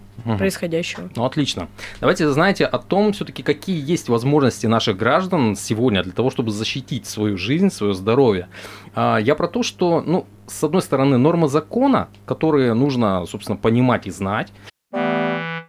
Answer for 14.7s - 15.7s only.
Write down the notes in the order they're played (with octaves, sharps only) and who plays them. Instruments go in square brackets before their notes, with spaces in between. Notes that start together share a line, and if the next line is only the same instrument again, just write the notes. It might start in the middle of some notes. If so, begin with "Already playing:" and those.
[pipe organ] E3 [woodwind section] G3 A3 B3